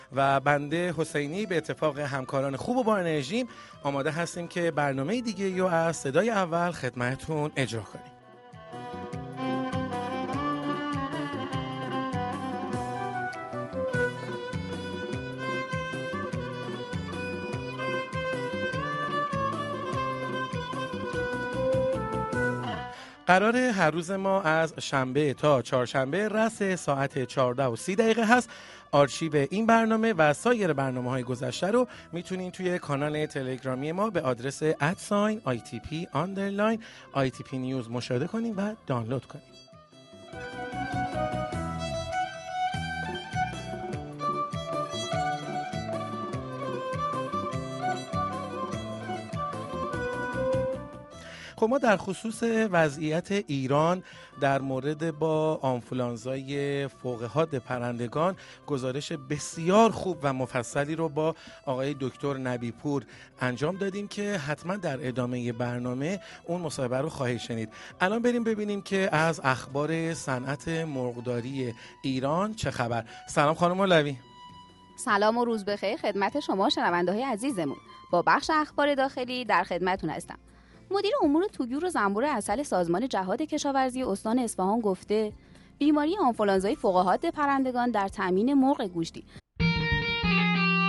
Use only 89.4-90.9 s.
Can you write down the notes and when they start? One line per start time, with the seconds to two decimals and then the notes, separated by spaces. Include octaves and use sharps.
89.60 E3 A#4
89.76 D#3 A#4
89.92 D3
90.02 A#4
90.08 D#3
90.23 F3 G#4
90.31 G4
90.37 G#4
90.55 G4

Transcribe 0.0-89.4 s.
و بنده حسینی به اتفاق همکاران خوب و با انرژیم آماده هستیم که برنامه دیگه رو از صدای اول خدمتون اجرا کنیم. قرار هر روز ما از شنبه تا چهارشنبه رس ساعت 14 و 30 دقیقه هست. آرشیو این برنامه و سایر برنامه های گذشته رو می‌تونین توی کانال تلگرامی ما به آدرس ادساین ITP underline ITP نیوز مشاهده کنیم و دانلود کنیم خب ما در خصوص وضعیت ایران در مورد با آنفولانزای فوق حاد پرندگان گزارش بسیار خوب و مفصلی رو با آقای دکتر نبیپور انجام دادیم که حتما در ادامه برنامه اون مصاحبه رو خواهید شنید. الان بریم ببینیم که از اخبار صنعت مرغداری ایران چه خبر. سلام خانم مولوی. سلام و روز بخیر خدمت شما شنونده های عزیزمون. با بخش اخبار داخلی در خدمتون هستم. مدیر امور توگیور و زنبور اصل سازمان جهاد کشاورزی استان اصفهان گفته بیماری آنفولانزای فوق‌حاد پرندگان در تامین مرغ گوشتی